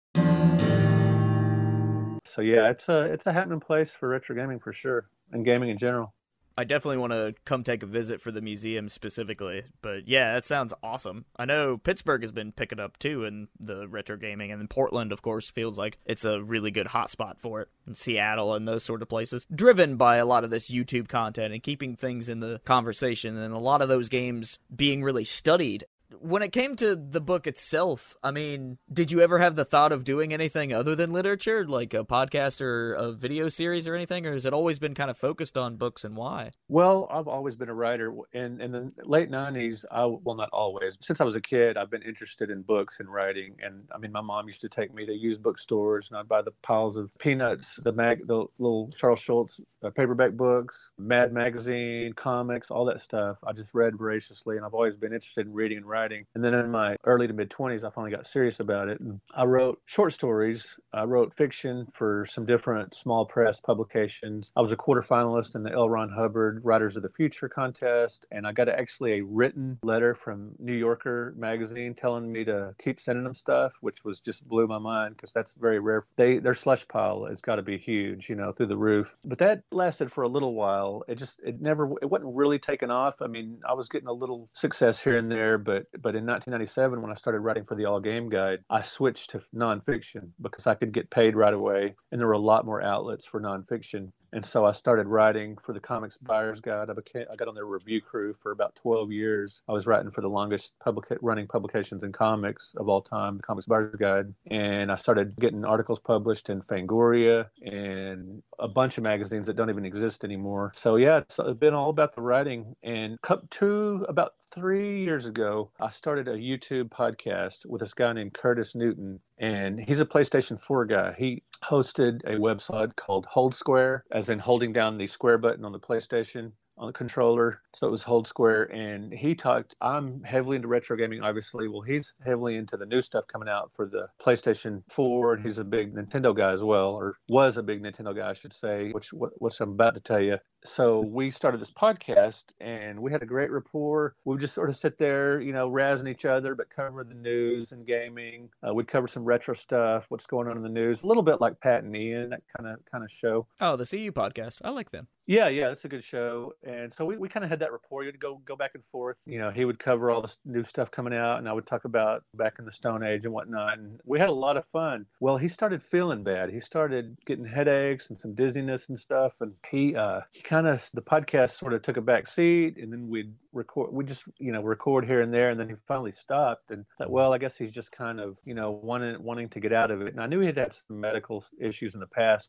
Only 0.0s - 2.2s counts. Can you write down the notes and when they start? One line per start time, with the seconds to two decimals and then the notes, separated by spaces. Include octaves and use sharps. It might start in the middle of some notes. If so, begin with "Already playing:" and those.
0.15 E2 F3 D4
0.59 A2 D#3 G3 D#4